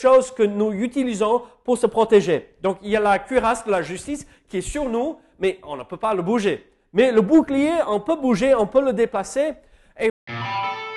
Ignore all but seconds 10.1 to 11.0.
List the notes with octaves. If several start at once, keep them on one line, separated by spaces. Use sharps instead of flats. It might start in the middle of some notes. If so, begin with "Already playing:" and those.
A#2
G5 B5
A4